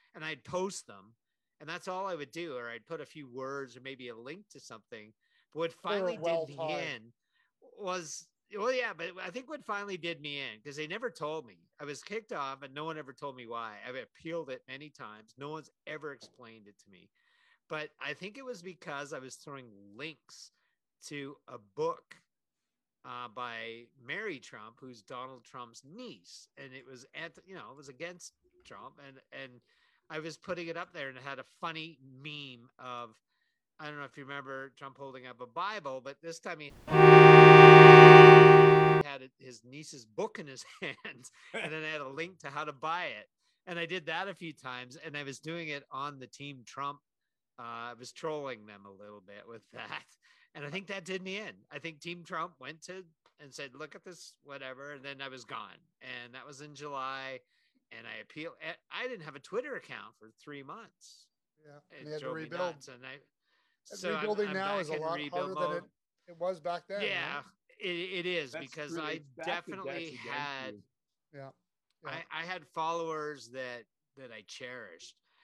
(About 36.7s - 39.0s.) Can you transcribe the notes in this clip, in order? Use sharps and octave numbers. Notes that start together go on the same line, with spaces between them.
D#3 F#4 G4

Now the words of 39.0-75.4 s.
had his niece's book in his hands, and then I had a link to how to buy it. And I did that a few times, and I was doing it on the Team Trump uh, I was trolling them a little bit with that. And I think that did me in. I think Team Trump went to and said, look at this, whatever. And then I was gone. And that was in July. And I appealed. I didn't have a Twitter account for three months. Yeah, and they had to rebuild. nuts. And I, And so I'm- rebuilding I'm now is a lot rebuild harder than it, it was back then. Yeah, right? it, it is That's because true. I It's back to definitely had you. Yeah. I, I had followers that that I cherished.